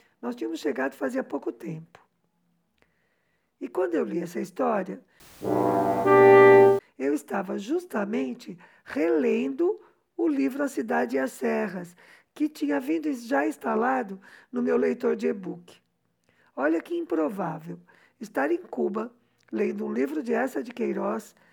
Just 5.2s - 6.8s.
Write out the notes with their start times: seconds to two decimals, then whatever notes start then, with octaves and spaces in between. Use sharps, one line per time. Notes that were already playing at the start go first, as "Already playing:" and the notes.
5.42 B1 G2
6.03 B2 A#3 D4 F#4 G4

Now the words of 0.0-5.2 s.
Nós tínhamos chegado fazia pouco tempo. E quando eu li essa história,